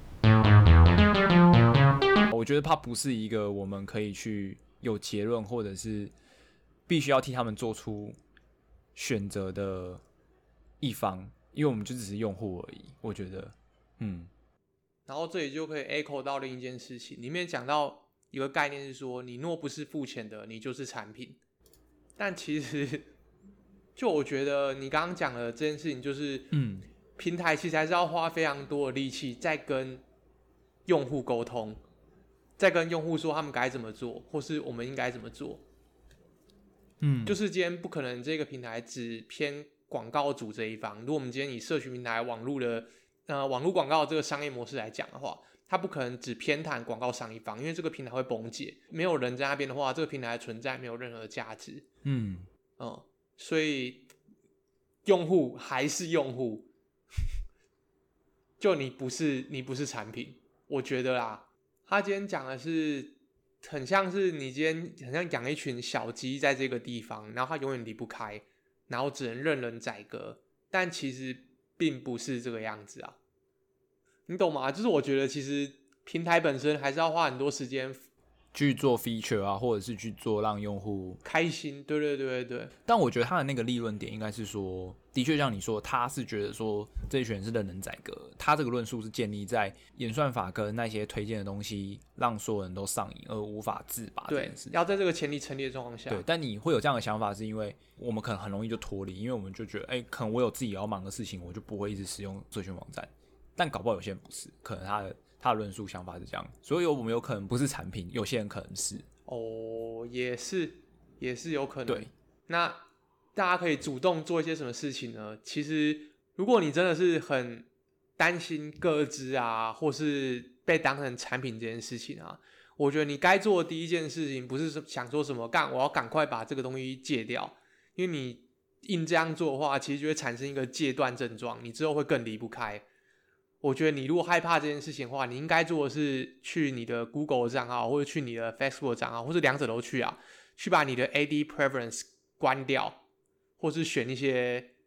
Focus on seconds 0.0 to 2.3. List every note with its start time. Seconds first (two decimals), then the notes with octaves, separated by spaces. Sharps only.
0.24 A2
0.44 G#2
0.66 E2
0.86 F2
0.98 G#3
1.14 G3
1.30 F3
1.53 A#2
1.74 C#3
2.02 G4
2.16 G#3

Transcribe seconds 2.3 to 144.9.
我觉得它不是一个我们可以去有结论，或者是必须要替他们做出选择的一方，因为我们就只是用户而已。我觉得，嗯。然后这里就可以 echo 到另一件事情，里面讲到一个概念是说，你若不是付钱的，你就是产品。但其实，就我觉得你刚刚讲的这件事情，就是，嗯，平台其实还是要花非常多的力气在跟用户沟通，在跟用户说他们该怎么做，或是我们应该怎么做。嗯，就是今天不可能这个平台只偏广告主这一方。如果我们今天以社群平台网络的呃，网络广告这个商业模式来讲的话，它不可能只偏袒广告商一方，因为这个平台会崩解，没有人在那边的话，这个平台存在没有任何价值。嗯嗯，所以用户还是用户，就你不是你不是产品，我觉得啦，他今天讲的是很像是你今天很像养一群小鸡在这个地方，然后它永远离不开，然后只能任人宰割，但其实。并不是这个样子啊，你懂吗？就是我觉得其实平台本身还是要花很多时间 去做 feature 啊，或者是去做让用户开心。对对对对对。但我觉得他的那个利润点应该是说，的确像你说，他是觉得说这一群是任人宰割。他这个论述是建立在演算法跟那些推荐的东西让所有人都上瘾而无法自拔。对，要在这个前提成立的状况下。对，但你会有这样的想法，是因为我们可能很容易就脱离，因为我们就觉得，哎，可能我有自己要忙的事情，我就不会一直使用社群网站。但搞不好有些人不是，可能他的他的论述想法是这样，所以我们有可能不是产品，有些人可能是。哦，也是，也是有可能。对，那大家可以主动做一些什么事情呢？其实，如果你真的是很担心各自啊，或是被当成产品这件事情啊，我觉得你该做的第一件事情，不是想说什么干，我要赶快把这个东西戒掉，因为你硬这样做的话，其实就会产生一个戒断症状，你之后会更离不开。我觉得你如果害怕这件事情的话，你应该做的是去你的 Google 账号，或者去你的 Facebook 账号，或者两者都去啊，去把你的 AD preference 关掉，或是选一些